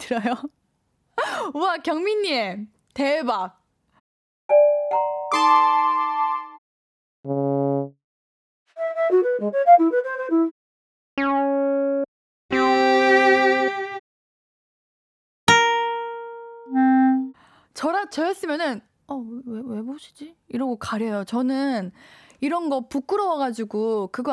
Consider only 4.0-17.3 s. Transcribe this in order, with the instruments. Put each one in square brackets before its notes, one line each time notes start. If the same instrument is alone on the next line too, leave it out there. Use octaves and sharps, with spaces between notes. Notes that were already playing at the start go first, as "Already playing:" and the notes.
[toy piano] D5 G5 G#5
F#5 A#5 C6
[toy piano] D#4 A4 D#6 [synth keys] A5 C6 D6
[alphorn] C#3
[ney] E5
E5
F#4
B4
G#3
C#5
F5
E4
B4
C5
C5
E4
[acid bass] C#4
[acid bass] C4 [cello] G4
[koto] A#4
[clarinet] C4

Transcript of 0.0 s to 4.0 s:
들어요. 우와, 경민님. 대박.